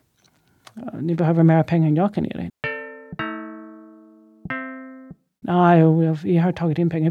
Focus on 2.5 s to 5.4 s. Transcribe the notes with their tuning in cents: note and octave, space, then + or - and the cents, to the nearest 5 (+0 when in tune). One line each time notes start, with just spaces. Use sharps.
C4 +0 A4 +35 D5 +0
A3 +5 E4 -45 A#5 +0
C4 +0 E5 +20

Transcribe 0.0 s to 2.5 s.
Ni behöver mer pengar än jag kan ge dig.